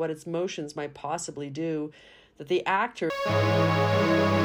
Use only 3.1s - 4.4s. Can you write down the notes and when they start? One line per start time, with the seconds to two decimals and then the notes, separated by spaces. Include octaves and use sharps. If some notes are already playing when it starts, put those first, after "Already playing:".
Already playing: C#5
3.25 G#2 E3 G#3
3.92 G2 E3 G#3 C#5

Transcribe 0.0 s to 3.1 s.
what its motions might possibly do that the actor